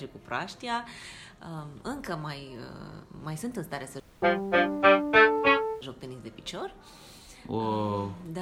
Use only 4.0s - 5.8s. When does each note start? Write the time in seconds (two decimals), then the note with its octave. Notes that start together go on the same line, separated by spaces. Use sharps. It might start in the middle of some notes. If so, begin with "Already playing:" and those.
4.22 F3 G3
4.52 F3 D4
4.83 G3 D4
5.14 A3 A4
5.44 C#4 A4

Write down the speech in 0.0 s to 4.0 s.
cu praștia. Um, Încă mai, uh, mai sunt în stare să